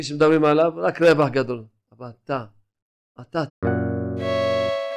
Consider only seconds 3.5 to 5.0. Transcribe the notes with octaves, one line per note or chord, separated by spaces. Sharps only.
F#2 A#2 F#5
C#5 E5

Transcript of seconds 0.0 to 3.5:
שמדברים עליו, רק רווח גדול. אבל אתה, אתה